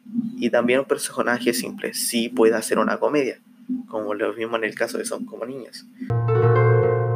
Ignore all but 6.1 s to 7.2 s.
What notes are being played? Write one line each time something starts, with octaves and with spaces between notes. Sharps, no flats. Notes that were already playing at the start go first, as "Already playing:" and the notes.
Already playing: A#2
A4
F#4
A#2 A4
C5
A#2